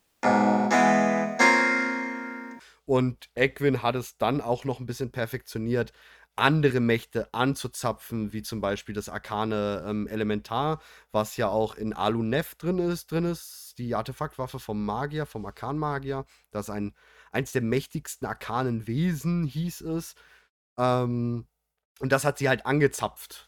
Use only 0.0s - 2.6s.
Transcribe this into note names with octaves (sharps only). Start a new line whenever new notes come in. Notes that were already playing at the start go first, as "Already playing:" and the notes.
B1 G#2
E3 G#3 B3
A#3 C4 F4 C#5 G#5 A#5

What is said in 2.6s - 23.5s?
Und Egwene hat es dann auch noch 'n bisschen perfektioniert, andere Mächte anzuzapfen, wie zum Beispiel das arkane ähm, Elementar, was ja auch in Alunef drin ist, drin ist, die Artefaktwaffe vom Magier, vom Arkanmagier. Das ein, eins der mächtigsten arkanen Wesen, hieß es. Ähm, und das hat sie halt angezapft.